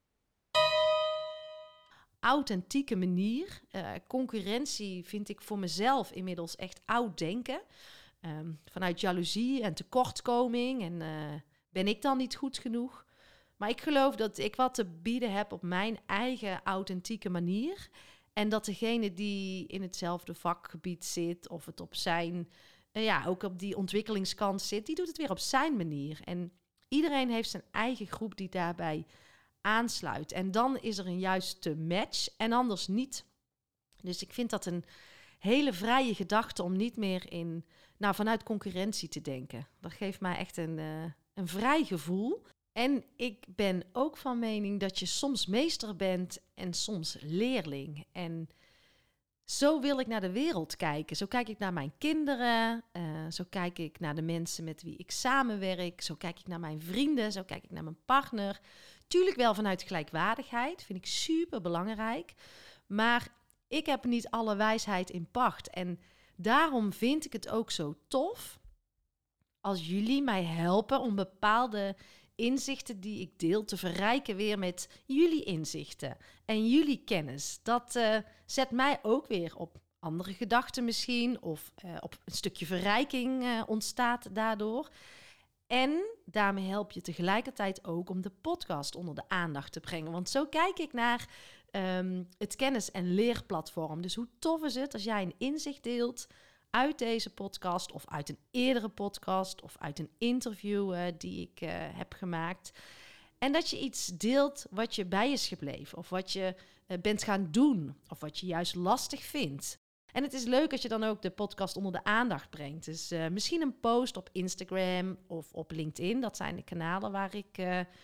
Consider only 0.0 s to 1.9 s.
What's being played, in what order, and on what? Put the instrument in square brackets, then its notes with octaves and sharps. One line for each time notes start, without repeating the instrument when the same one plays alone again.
[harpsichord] D#5 B5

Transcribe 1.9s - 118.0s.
authentieke manier. Uh, concurrentie vind ik voor mezelf inmiddels echt oud denken. Um, vanuit jaloezie en tekortkoming. En uh, ben ik dan niet goed genoeg? Maar ik geloof dat ik wat te bieden heb op mijn eigen authentieke manier. En dat degene die in hetzelfde vakgebied zit of het op zijn, uh, ja, ook op die ontwikkelingskant zit, die doet het weer op zijn manier. En iedereen heeft zijn eigen groep die daarbij aansluit. En dan is er een juiste match en anders niet. Dus ik vind dat een hele vrije gedachte om niet meer in, nou, vanuit concurrentie te denken. Dat geeft mij echt een, uh, een vrij gevoel. En ik ben ook van mening dat je soms meester bent en soms leerling. En zo wil ik naar de wereld kijken. Zo kijk ik naar mijn kinderen. Uh, zo kijk ik naar de mensen met wie ik samenwerk. Zo kijk ik naar mijn vrienden. Zo kijk ik naar mijn partner. Tuurlijk wel vanuit gelijkwaardigheid. Vind ik super belangrijk. Maar ik heb niet alle wijsheid in pacht. En daarom vind ik het ook zo tof als jullie mij helpen om bepaalde inzichten die ik deel te verrijken weer met jullie inzichten en jullie kennis. Dat uh, zet mij ook weer op andere gedachten misschien of uh, op een stukje verrijking uh, ontstaat daardoor. En daarmee help je tegelijkertijd ook om de podcast onder de aandacht te brengen. Want zo kijk ik naar um, het kennis- en leerplatform. Dus hoe tof is het als jij een inzicht deelt uit deze podcast of uit een eerdere podcast of uit een interview uh, die ik heb gemaakt. En dat je iets deelt wat je bij is gebleven of wat je bent gaan doen of wat je juist lastig vindt. En het is leuk als je dan ook de podcast onder de aandacht brengt. Dus misschien een post op Instagram of op LinkedIn. Dat zijn de kanalen waar ik